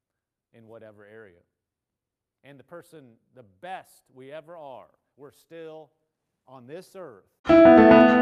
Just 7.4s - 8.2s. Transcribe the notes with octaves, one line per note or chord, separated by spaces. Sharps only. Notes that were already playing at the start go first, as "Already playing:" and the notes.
E4
B3
A3
B3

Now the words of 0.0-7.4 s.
in whatever area. And the person, the best we ever are, we're still on this earth.